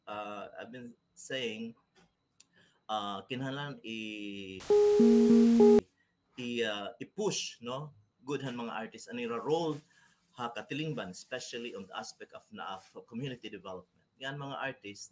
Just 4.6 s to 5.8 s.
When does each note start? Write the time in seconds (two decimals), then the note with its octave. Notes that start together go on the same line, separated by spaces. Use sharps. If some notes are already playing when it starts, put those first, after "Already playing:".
4.70 G#4
4.99 A#3
5.30 A#3
5.60 G#4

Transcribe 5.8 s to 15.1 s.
i uh, i-push no good han mga artists ani role ha katilingban especially on the aspect of na of community development. Yan mga artists